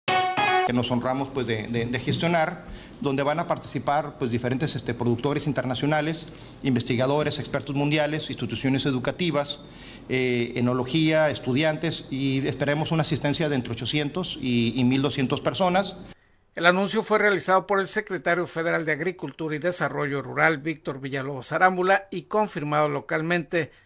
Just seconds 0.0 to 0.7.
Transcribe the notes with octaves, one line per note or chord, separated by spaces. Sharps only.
F#4
G#4
F#4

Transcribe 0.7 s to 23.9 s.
nos honramos pues, de, gestionar, donde van a participar pues, diferentes este, productores internacionales, investigadores, expertos mundiales, instituciones educativas, eh, enología, estudiantes, y esperemos una asistencia de entre 800 y, y 1.200 personas. El anuncio fue realizado por el secretario federal de Agricultura y Desarrollo Rural, Víctor Villalobos Arámbula, y confirmado localmente